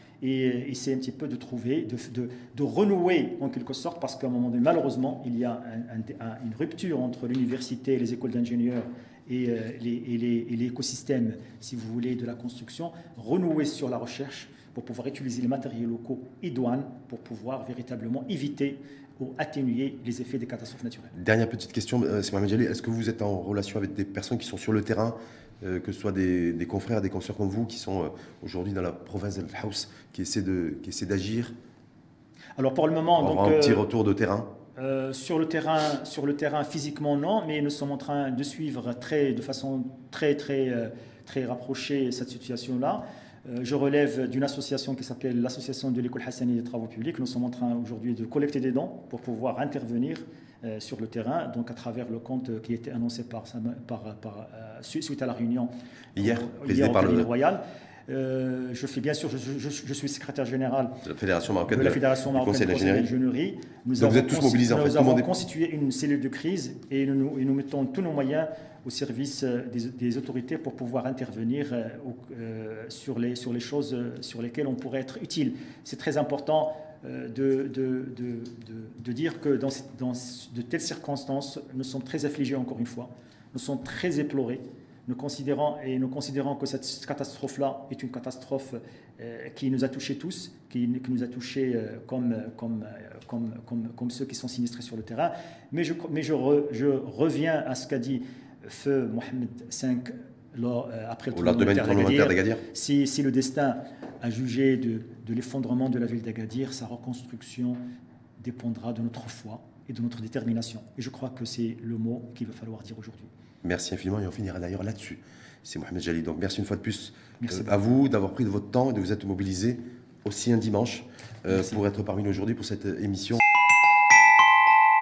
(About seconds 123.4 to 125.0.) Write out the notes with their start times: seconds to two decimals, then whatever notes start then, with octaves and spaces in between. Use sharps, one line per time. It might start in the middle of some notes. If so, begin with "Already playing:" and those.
Already playing: G#5 C7 E7
123.55 B5
123.69 C7 E7
123.84 G#5
124.10 A5 B6 D7
124.39 C6
124.67 A5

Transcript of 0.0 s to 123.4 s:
et essayer un petit peu de trouver, de, de, renouer en quelque sorte, parce qu'à un moment donné malheureusement il y a une rupture entre l'université et les écoles d'ingénieurs et, euh, et l'écosystème, si vous voulez, de la construction, renouer sur la recherche, pour pouvoir utiliser les matériaux locaux idoines pour pouvoir véritablement éviter ou atténuer les effets des catastrophes naturelles. Dernière petite question, euh, c'est est-ce que vous êtes en relation avec des personnes qui sont sur le terrain, euh, que ce soit des, confrères, des consoeurs comme vous, qui sont euh, aujourd'hui dans la province de House, qui essaient d'agir Alors pour le moment, donc, un petit retour de terrain sur, le terrain, sur le terrain, physiquement, non, mais nous sommes en train de suivre très, de façon très, très, très rapprochée cette situation-là. Euh, je relève d'une association qui s'appelle l'Association de l'école Hassani des travaux publics. Nous sommes en train aujourd'hui de collecter des dons pour pouvoir intervenir euh, sur le terrain, donc à travers le compte qui a été annoncé par, par, euh, suite à la réunion hier, hier au par le Royal. je fais bien sûr, je, suis secrétaire général de la Fédération marocaine de la Fédération marocaine de l'ingénierie. Nous, Donc avons, vous êtes tous mobilisés nous en fait, avons constitué une cellule de crise et nous, et nous mettons tous nos moyens au service euh, des, autorités pour pouvoir intervenir euh, euh, sur, les, sur les choses sur lesquelles on pourrait être utile. C'est très important de, de, de, de, dire que dans, dans de telles circonstances, nous sommes très affligés encore une fois, nous sommes très éplorés. Nous considérons, et nous considérons que cette catastrophe-là est une catastrophe qui nous a touchés tous, qui, nous a touchés comme, comme, comme, comme, comme, ceux qui sont sinistrés sur le terrain. Mais je, mais je, je reviens à ce qu'a dit feu Mohamed V euh, après le d'Agadir. Si, si, le destin a jugé de, de l'effondrement de la ville d'Agadir, sa reconstruction dépendra de notre foi et de notre détermination. Et je crois que c'est le mot qu'il va falloir dire aujourd'hui. Merci infiniment et on finira d'ailleurs là-dessus. C'est Mohamed Jali. Donc merci une fois de plus merci euh, à vous d'avoir pris de votre temps et de vous être mobilisé aussi un dimanche euh, pour être parmi nous aujourd'hui pour cette émission.